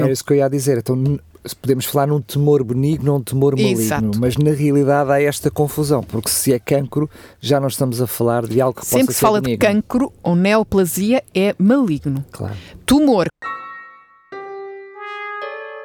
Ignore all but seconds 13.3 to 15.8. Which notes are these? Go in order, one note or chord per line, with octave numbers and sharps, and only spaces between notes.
C#6 E6 A#6
G4
G#4
A4 C#5 D5